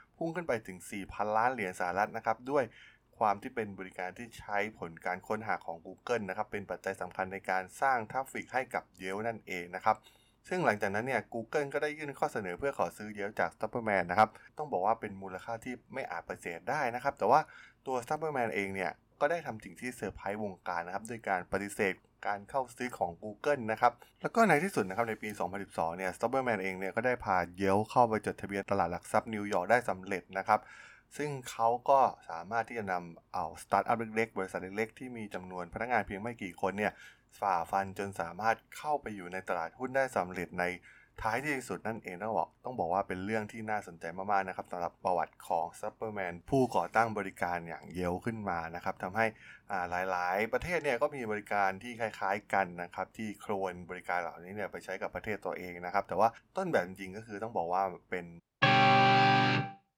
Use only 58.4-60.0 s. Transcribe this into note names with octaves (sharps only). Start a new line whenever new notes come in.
B2 D3 G3 G4 C#5 G5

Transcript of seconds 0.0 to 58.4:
พุ่งขึ้นไปถึง 4,000 ล้านเหรียญสหรัฐนะครับ ด้วย ความที่เป็นบริการที่ใช้ผลการค้นหาของ Google นะครับ เป็นปัจจัยสำคัญในการสร้าง traffic ให้กับ Yelp นั่นเองนะครับ ซึ่งหลังจากนั้นเนี่ย Google ก็ได้ยื่นข้อเสนอเพื่อขอซื้อเยลจาก s t u p p e r m a n นนะครับ ต้องบอกว่าเป็นมูลค่าที่ไม่อาจปฏิเสธได้นะครับ แต่ว่า ตัว s t u p p e r m a n เองเนี่ย ก็ได้ทำสิ่งที่เซอร์ไพรส์วงการนะครับด้วยการปฏิเสธ การเข้าซื้อของ Google นะครับ แล้วก็ในที่สุดนะครับในปี 2012 เนี่ย s t o p p e r m a n เองเนี่ยก็ได้พา Yelp เข้าไปจดทะเบียนตลาดหลักทรัพย์นิวยอร์กได้สำเร็จนะครับ ซึ่งเขาก็สามารถที่จะนำเอาสตาร์ทอัพเล็กๆ บริษัทเล็กๆ ที่มีจำนวนพนักงานเพียงไม่กี่คนเนี่ยฝ่าฟันจนสามารถเข้าไปอยู่ในตลาดหุ้นได้สำเร็จใน ท้ายที่สุดนั่นเองต้องบอกต้องบอกว่าเป็นเรื่องที่น่าสนใจมากๆนะครับสำหรับประวัติของ Stoppelman ผู้ก่อตั้งบริการอย่าง Yelp ขึ้นมานะครับทำให้ หลายๆ ประเทศเนี่ยก็มีบริการที่คล้ายๆกันนะครับที่โครนบริการเหล่านี้เนี่ยไปใช้กับประเทศตัวเองนะครับแต่ว่าต้นแบบจริงก็คือต้องบอกว่าเป็น